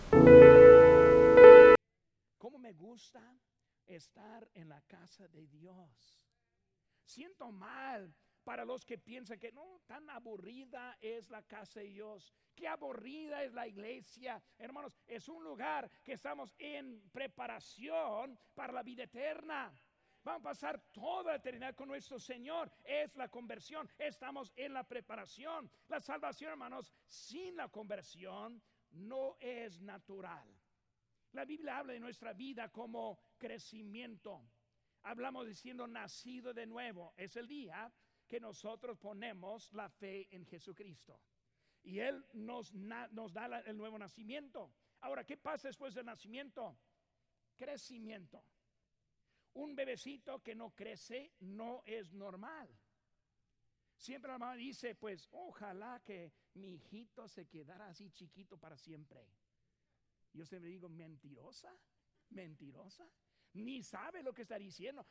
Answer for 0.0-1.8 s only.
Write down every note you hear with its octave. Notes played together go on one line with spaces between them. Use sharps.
E2 C#3 E3 A4
B4
A4
B4
B4
A4